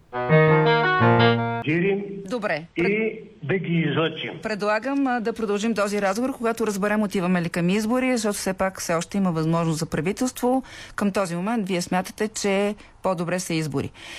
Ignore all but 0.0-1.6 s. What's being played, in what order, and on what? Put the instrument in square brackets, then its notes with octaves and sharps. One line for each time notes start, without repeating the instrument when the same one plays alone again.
[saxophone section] B2
[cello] D#3 [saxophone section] D#4
[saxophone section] F3
A#3
F#4
[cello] A#2 [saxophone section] F3
[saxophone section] A#3
A#3